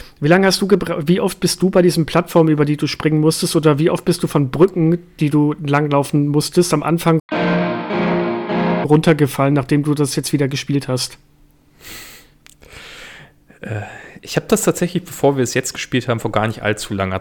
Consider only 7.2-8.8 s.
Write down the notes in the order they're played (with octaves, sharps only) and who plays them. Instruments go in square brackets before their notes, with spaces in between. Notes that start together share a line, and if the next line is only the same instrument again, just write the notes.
[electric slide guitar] A#2 F3 A#3 D#4
A#2 F3 G#3
A#2 F3 G#3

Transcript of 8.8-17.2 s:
runtergefallen, nachdem du das jetzt wieder gespielt hast? Äh, ich habe das tatsächlich, bevor wir es jetzt gespielt haben, vor gar nicht allzu langer